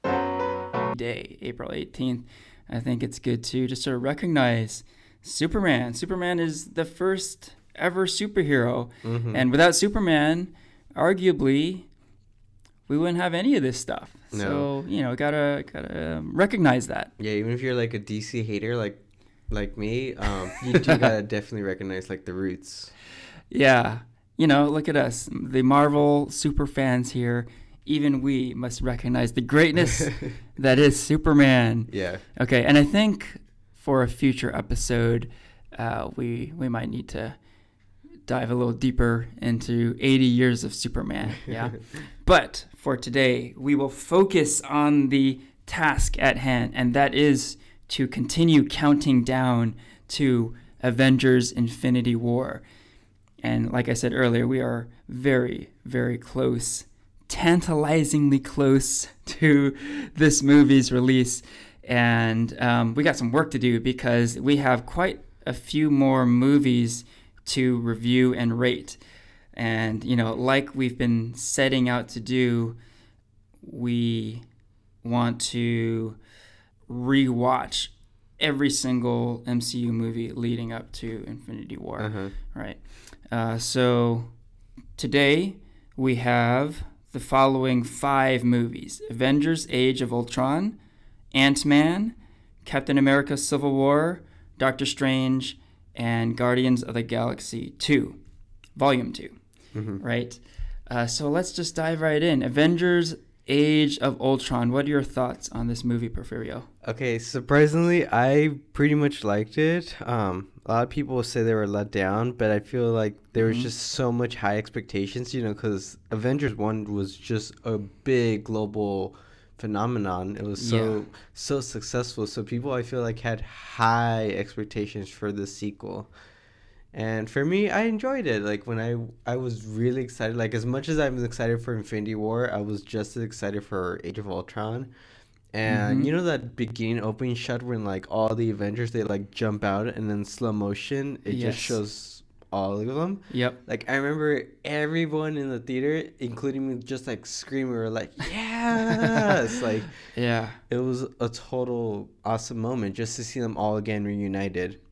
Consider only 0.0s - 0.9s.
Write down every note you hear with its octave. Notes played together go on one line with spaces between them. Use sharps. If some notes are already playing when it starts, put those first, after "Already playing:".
F#2 F#3 B3 A4 C5
B4
B2 F#3 A3 B4